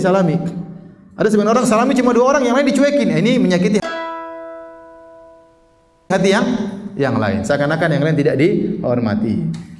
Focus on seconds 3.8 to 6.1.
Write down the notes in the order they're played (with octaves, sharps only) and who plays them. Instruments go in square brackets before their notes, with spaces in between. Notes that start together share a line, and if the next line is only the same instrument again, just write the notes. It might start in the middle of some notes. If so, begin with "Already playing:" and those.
[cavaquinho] E4 B4 E5